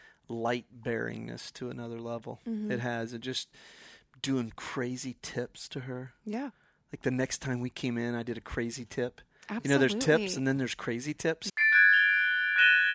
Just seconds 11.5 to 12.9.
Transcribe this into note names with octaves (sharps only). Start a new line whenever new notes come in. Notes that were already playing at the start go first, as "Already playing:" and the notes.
A6 C7 D7
F#6 G#6 D7
F7 G7
F#6 A6 A#6 D#7 E7 G7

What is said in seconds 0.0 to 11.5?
light bearingness to another level. Mm-hmm. It has. It just doing crazy tips to her. Yeah. Like the next time we came in, I did a crazy tip. You know, there's tips and then there's crazy tips.